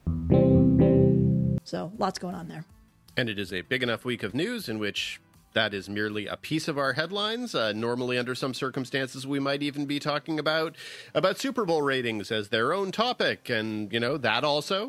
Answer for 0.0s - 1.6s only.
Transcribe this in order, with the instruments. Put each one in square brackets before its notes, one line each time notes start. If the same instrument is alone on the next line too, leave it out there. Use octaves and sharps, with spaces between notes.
[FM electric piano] E2
C3 E3 G3 C4
E2
C3 E3 G3 C4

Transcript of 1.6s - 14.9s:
So, lots going on there. And it is a big enough week of news in which that is merely a piece of our headlines. Uh, normally, under some circumstances, we might even be talking about about Super Bowl ratings as their own topic, and you know that also.